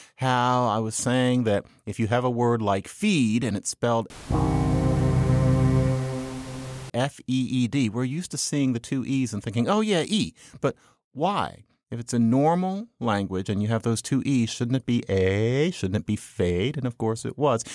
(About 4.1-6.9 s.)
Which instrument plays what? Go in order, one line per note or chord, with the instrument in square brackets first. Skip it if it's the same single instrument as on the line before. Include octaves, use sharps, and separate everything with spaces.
[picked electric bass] F#1 B1 D#3 [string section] C3